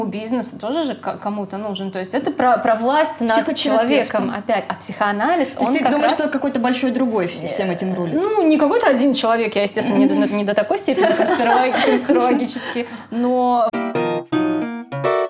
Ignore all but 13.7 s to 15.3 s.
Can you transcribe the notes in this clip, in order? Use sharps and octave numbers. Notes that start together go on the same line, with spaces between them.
G3 A#3 E4 G4
B2 D#3 F3 A#4 D#5 A5
A2 F3 F#3 D#4
A#3
C#3
F#4 A4 A#4 D5 E5